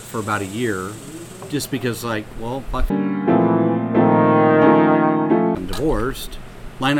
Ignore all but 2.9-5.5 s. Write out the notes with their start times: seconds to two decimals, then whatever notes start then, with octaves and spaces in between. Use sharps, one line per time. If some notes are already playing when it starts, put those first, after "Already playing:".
Already playing: D3 G3 A#3 C#4
3.27 A#2 E3 F3 A3 C4
3.94 A#2 D#3 F3 A3 C4
4.62 F3 A3 C#4
5.30 F3 A3 C#4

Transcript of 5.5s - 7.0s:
I'm divorced, lying